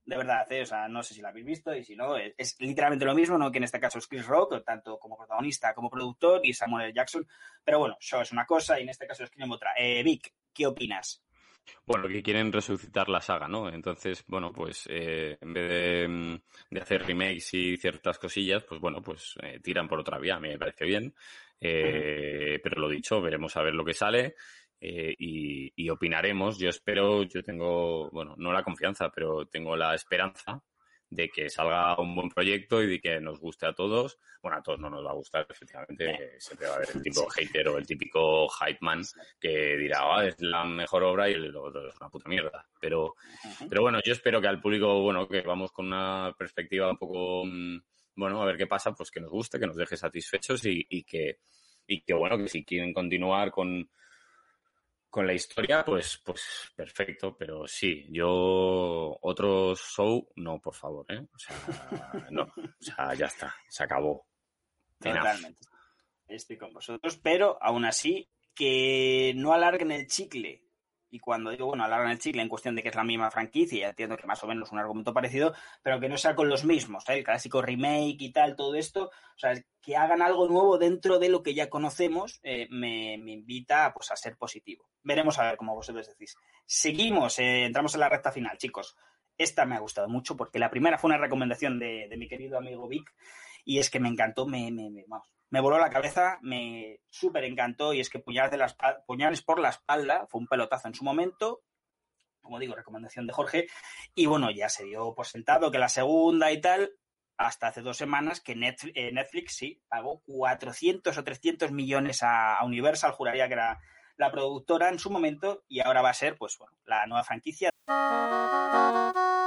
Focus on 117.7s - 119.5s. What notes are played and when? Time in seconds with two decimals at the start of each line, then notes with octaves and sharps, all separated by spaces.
117.88 C#4 D#5
118.10 A#3
118.31 F#4
118.52 C#4
118.72 A#3 F#4
118.94 F#4
119.15 F#4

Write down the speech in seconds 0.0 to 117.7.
De verdad, ¿eh? o sea, no sé si lo habéis visto y si no, es, es literalmente lo mismo, no que en este caso es Chris Rock, tanto como protagonista como productor, y Samuel L. Jackson. Pero bueno, Show es una cosa y en este caso escriben otra. Eh, Vic, ¿qué opinas? Bueno, que quieren resucitar la saga, ¿no? Entonces, bueno, pues eh, en vez de, de, hacer remakes y ciertas cosillas, pues bueno, pues eh, tiran por otra vía, me parece bien. Eh, pero lo dicho, veremos a ver lo que sale. Y, opinaremos. Yo espero, yo tengo, bueno, no la confianza, pero tengo la esperanza de que salga un buen proyecto y de que nos guste a todos. Bueno, a todos no nos va a gustar, efectivamente. Siempre va a haber el tipo hater o el típico hype man que dirá, ah, es la mejor obra y el otro es una puta mierda. Pero, pero bueno, yo espero que al público, bueno, que vamos con una perspectiva un poco, bueno, a ver qué pasa, pues que nos guste, que nos deje satisfechos y, y que, y que bueno, que si quieren continuar con, con la historia, pues, pues perfecto, pero sí, yo otro show, no, por favor, ¿eh? O sea, no, o sea, ya está, se acabó. Totalmente. Estoy con vosotros, pero aún así, que no alarguen el chicle. Y cuando digo, bueno, alargan el chicle en cuestión de que es la misma franquicia, entiendo que más o menos un argumento parecido, pero que no sea con los mismos, ¿eh? el clásico remake y tal, todo esto, o sea, que hagan algo nuevo dentro de lo que ya conocemos, eh, me, me, invita pues, a ser positivo. Veremos a ver, como vosotros decís. Seguimos, eh, entramos en la recta final, chicos. Esta me ha gustado mucho porque la primera fue una recomendación de, de mi querido amigo Vic y es que me encantó, me, me, me, vamos, me voló la cabeza, me súper encantó y es que puñales, de la, puñales por la espalda fue un pelotazo en su momento, como digo, recomendación de Jorge, y bueno, ya se dio por sentado que la segunda y tal, hasta hace dos semanas que Netflix, eh, Netflix sí pagó 400 o 300 millones a, a, Universal, juraría que era la productora en su momento y ahora va a ser, pues bueno, la nueva franquicia